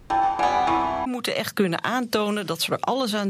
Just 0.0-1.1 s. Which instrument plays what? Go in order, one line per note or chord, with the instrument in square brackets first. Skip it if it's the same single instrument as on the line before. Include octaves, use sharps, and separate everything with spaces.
[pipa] E3 [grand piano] G5 A5
[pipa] G3 B3 [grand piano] F#5 G#5
[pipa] E3 [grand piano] B5 C#6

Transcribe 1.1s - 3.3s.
moeten echt kunnen aantonen dat ze er alles aan